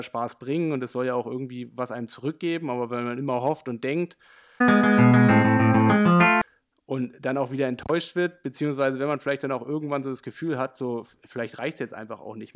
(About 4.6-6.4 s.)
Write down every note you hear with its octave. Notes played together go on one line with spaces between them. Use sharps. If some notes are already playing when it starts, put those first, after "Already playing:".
Already playing: B3
G#3
G#3
B2
G#3
A2 C4
A2
A2
A2
G#3
F3
A3 F4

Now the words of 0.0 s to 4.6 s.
Spaß bringen und es soll ja auch irgendwie was einem zurückgeben, aber wenn man immer hofft und denkt